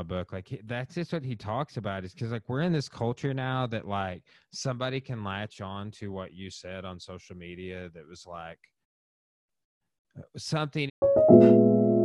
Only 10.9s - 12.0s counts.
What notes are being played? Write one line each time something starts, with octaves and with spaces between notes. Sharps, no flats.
C#5
D#5
A#2 G#3 B3 E5